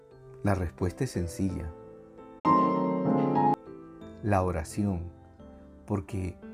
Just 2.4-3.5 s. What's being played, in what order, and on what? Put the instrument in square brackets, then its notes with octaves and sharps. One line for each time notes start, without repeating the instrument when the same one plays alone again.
[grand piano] D#3 F#3 A3 C4 D#4 A#5 C6
D3 F3 G#3 C4 F4
G#5 A#5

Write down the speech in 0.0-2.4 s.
La respuesta es sencilla.